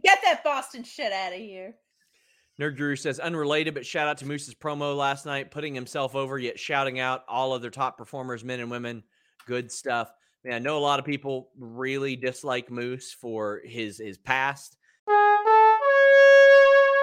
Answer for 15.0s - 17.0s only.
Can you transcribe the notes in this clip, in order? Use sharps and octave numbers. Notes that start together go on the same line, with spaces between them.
G#4
A4
C#5